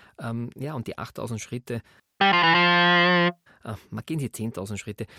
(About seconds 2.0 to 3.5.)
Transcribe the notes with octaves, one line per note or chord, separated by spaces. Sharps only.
G3
F3
E3
F3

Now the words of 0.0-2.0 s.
Ähm, ja, und die 8000 Schritte,